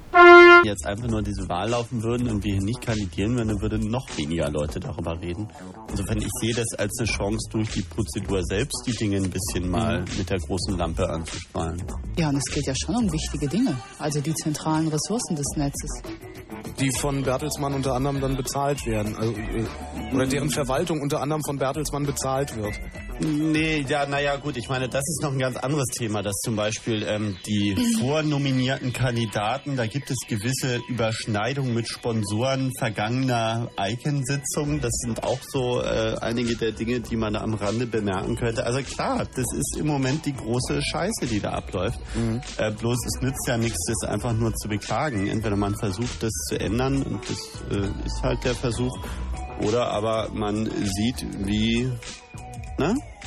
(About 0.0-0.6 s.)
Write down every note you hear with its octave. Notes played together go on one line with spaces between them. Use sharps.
F4